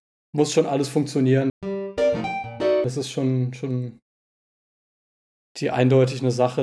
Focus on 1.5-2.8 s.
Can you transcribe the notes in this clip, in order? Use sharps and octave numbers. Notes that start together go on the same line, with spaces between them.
G3
C4 A#4 D5
B2 F3 A3 D#4
G5
A#2
D#4 F#4 A4 D5 E5